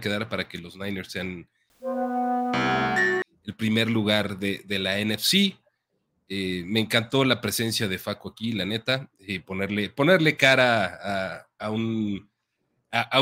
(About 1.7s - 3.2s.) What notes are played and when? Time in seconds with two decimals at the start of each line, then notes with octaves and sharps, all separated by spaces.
1.82 B3 C5
1.95 F#5
2.07 F#5
2.53 C2
2.71 A3
2.96 F#4 A6 A#6